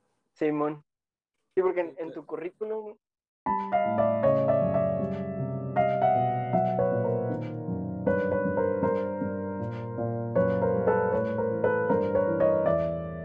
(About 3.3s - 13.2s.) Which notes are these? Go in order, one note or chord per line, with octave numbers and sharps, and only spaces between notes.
G3 A5 B5
D#5 F5
A2
D5 E5
C#3 C#5 D#5
D5 E5
F#2
D5 E5
G3
C3
G3 D#5 F5
E5 F#5
B2
F#3 E5 F#5
B4 C#5
A#2
A#4 C5
D#3
F#2
G2 B4 C#5
B4 C#5
G2
A#4 C5
G2 A#4 C5
G2
A#2
A#2
F#2 B4 C#5
A#4 C5
G3
A4 B4
A2 B4 C#5
A#4 C5
E3
A4 B4
G2 A#4 C5
B4 C#5
E3
C#5 D#5
E2 D5 E5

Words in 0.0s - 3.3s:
Simón. Sí, porque en, cla- tu currículum